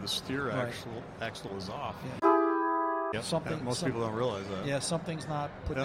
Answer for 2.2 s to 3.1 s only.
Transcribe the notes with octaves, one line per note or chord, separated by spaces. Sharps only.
E4 G4 G#4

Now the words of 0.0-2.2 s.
The steer right. axle, axle is off. Yeah.